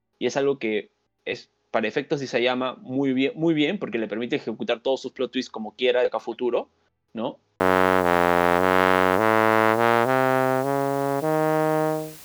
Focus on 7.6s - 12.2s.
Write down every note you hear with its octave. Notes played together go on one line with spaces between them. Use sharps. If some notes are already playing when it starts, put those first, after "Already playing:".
Already playing: F#2
F2
F#2
A2
A#2
C3
C#3
D#3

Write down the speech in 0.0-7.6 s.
Y es algo que es para efectos de Isayama muy bien, muy bien, porque le permite ejecutar todos sus plot twists como quiera de acá a futuro, ¿no?